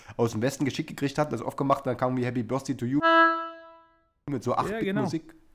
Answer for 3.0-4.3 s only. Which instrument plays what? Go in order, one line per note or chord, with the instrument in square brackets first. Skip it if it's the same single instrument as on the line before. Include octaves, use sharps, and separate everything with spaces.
[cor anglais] E4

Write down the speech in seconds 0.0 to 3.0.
aus dem Westen geschickt gekriegt hat, das aufgemacht, dann kam wie Happy Birthday to You